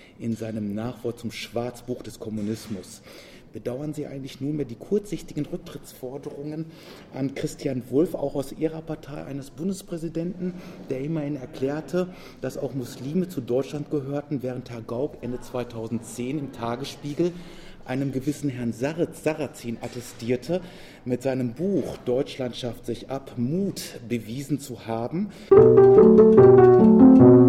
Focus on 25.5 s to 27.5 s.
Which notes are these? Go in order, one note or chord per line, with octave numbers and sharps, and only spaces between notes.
G4
B2 A4
G4
F#3 A3 A4
A4
B2 G4
F#4
F#3 A3
C4
B2